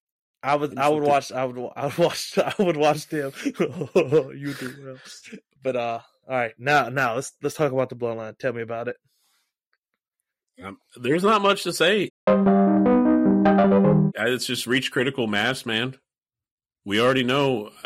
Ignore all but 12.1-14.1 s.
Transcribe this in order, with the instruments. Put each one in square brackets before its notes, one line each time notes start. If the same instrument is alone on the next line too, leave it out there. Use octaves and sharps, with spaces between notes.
[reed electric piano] G3 C5 D#5
G3 D5 F5
D#4
B3
D#4
G3
G3 D#5 G5
D5 F5
G3
B4 D5
D#3 G#4 C5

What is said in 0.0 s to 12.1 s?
I would I would watch I would I would watch I would watch them. you do well, but uh, all right now now let's let's talk about the bloodline. Tell me about it. Um, there's not much to say.